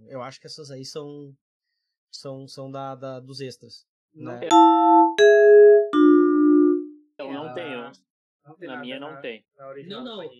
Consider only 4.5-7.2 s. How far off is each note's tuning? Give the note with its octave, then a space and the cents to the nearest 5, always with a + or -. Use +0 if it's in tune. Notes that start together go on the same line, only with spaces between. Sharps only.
E4 +0 F5 +0 A5 +0
G#4 +0 E5 +5
D4 +25 F4 +40